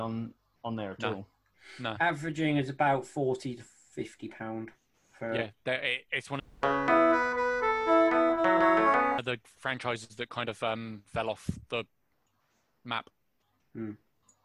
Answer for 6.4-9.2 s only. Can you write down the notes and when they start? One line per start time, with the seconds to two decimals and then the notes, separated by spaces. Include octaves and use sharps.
6.63 C#3 B4
6.88 B3 E4
7.12 B4
7.36 B4
7.62 A4
7.87 E4
8.11 B3 E4
8.36 E4
8.44 F#3
8.61 F#3 C#5
8.77 A3
8.85 C#4
8.94 B3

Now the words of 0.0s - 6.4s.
on on there at No. all. No, Averaging is about forty to fifty pound for. yeah, it, it's one